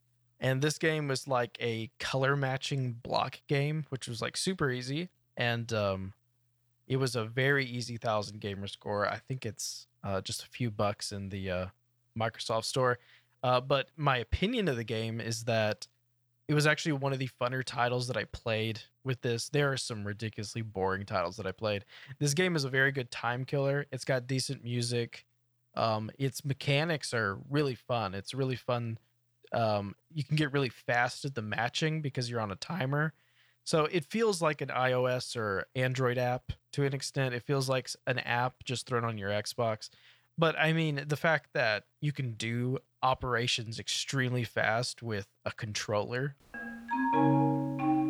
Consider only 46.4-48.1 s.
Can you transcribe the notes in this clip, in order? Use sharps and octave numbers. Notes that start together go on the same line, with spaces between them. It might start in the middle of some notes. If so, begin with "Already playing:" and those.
A#3
C4 A#5 G#6
C#3 D#4 A#4 G#5
D#4 G5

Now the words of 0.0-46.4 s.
and this game was like a color matching block game, which was like super easy. And um, it was a very easy thousand gamer score. I think it's uh, just a few bucks in the uh, Microsoft store. Uh, but my opinion of the game is that it was actually one of the funner titles that I played with this. There are some ridiculously boring titles that I played. This game is a very good time killer. It's got decent music. Um, its mechanics are really fun. It's really fun um, you can get really fast at the matching because you're on a timer. So it feels like an iOS or Android app to an extent. It feels like an app just thrown on your Xbox. But I mean, the fact that you can do operations extremely fast with a controller,